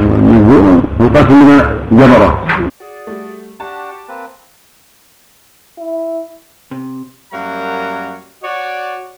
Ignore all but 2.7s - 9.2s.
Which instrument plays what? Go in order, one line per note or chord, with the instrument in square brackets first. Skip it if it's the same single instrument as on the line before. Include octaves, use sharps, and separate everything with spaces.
[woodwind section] F#4 G#4 D5
[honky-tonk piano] G3 A3
[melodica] D4 F#4 F#5 [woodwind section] G4 [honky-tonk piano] A5
[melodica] A#3 C4 B4
[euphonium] E4
[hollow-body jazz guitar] C3
[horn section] F#2 G3 A#3 C#5 F#5 A#5
F#4 C#5 D5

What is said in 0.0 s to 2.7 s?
مجبورا والقتل لما جبره